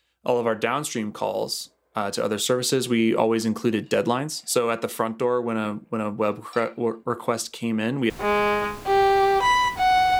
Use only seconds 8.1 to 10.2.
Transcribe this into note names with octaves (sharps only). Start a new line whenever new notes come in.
G#3
G4
B5
F#5